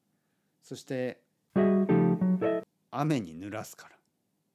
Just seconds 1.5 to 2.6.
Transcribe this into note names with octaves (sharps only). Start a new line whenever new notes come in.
G3 F#4 G#4 D#5 E5
C#3 F3 A3 D#4 G4 A4
F#3
E4 A4 A#4 C#5 D#5 E5